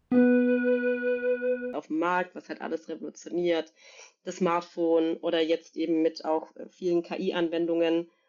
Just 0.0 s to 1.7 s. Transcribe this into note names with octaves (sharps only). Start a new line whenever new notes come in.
B3 B4